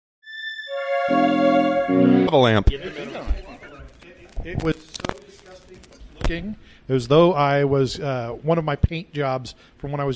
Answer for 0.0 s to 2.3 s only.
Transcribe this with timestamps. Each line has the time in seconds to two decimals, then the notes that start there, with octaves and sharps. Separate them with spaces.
0.21 A6
0.65 C#5 F5
1.09 F1
1.88 F#2 B2 F#3 B3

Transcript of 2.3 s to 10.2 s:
lava lamp. It was so disgusting looking. It was though I was uh, one of my paint jobs from when I was